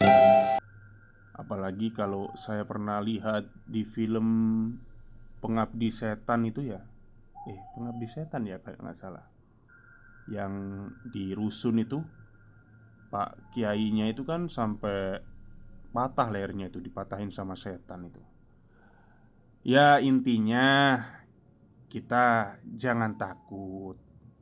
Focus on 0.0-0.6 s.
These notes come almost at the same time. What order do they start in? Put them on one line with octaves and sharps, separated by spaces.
E5 F5 G5